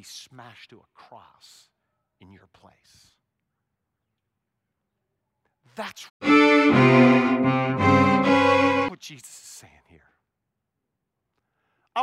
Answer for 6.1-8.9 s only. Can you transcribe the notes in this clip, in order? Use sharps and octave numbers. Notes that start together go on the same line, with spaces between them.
D4 A4
C3 B3 F4
C3
G2 C#3 C4 C5
C#4 B4 C5